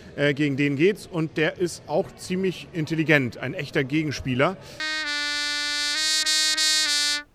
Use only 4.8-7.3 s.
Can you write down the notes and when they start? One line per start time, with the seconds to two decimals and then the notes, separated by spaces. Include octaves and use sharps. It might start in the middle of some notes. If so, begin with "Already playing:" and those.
Already playing: D#4
5.04 D4
5.95 D#4
6.25 D#4
6.56 D#4
6.86 D4